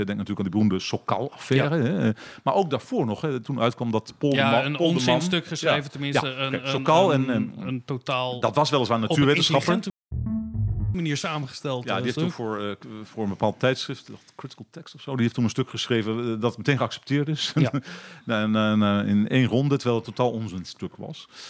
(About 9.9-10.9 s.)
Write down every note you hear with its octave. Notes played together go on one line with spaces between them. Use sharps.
D#1
A3
G#1
F1
G#2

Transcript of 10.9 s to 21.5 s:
manier samengesteld. Ja, eh, die heeft toen voor, eh, voor een bepaald tijdschrift, Critical Text of zo, die heeft toen een stuk geschreven eh, dat meteen geaccepteerd is. Ja. In één ronde, terwijl het totaal onzinstuk was.